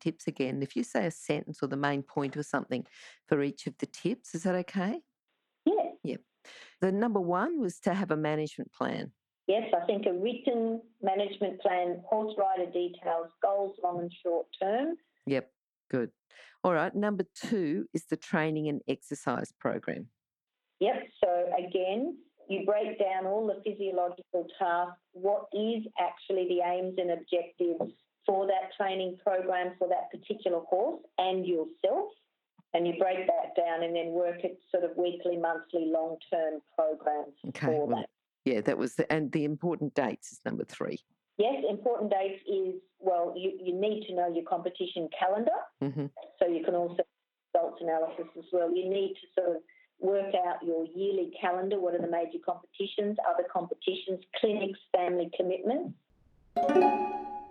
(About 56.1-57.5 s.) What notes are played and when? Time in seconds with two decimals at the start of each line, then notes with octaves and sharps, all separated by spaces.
56.56 F5
56.63 C#5
56.69 D4
56.75 F#4
56.81 G#5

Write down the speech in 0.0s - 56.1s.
tips again, if you say a sentence or the main point or something for each of the tips, is that okay? Yeah. Yep. The number one was to have a management plan. Yes, I think a written management plan, horse rider details, goals long and short term. Yep, good. All right, number two is the training and exercise program. Yep, so again, you break down all the physiological tasks, what is actually the aims and objectives for that training program for that particular horse and yourself. And you break that down and then work at sort of weekly, monthly, long term programs okay, for well, that. Yeah, that was the, and the important dates is number three. Yes, important dates is well, you, you need to know your competition calendar. Mm-hmm. So you can also results analysis as well. You need to sort of work out your yearly calendar. What are the major competitions, other competitions, clinics, family commitments?